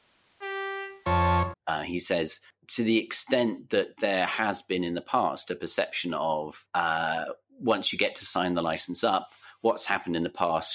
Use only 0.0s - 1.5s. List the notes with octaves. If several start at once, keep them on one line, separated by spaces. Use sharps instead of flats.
G4
F2 C#5 A5